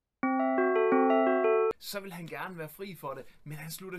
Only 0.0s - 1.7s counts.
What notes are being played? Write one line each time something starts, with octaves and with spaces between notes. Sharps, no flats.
C4
E5
F#4
A4
C4
E5
F#4
A4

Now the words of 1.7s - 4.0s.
så vil han gerne være fri for det. Men han slutter